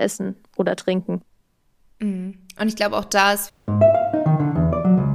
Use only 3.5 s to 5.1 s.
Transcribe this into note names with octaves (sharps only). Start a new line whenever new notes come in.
G#2
E5
F5
D#4
D#3
D3
E2
D5
F#3
C#2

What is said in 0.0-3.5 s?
essen oder trinken. Mhm. Und ich glaube, auch da ist